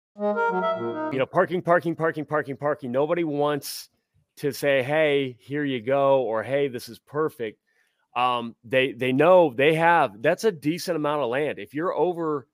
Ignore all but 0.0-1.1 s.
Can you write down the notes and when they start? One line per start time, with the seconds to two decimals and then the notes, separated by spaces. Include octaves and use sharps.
0.18 G#3
0.35 A#4
0.49 F#3
0.62 E5
0.76 A#2
0.92 D#4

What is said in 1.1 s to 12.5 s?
you know parking parking parking parking parking nobody wants to say hey here you go or hey this is perfect um, they they know they have that's a decent amount of land if you're over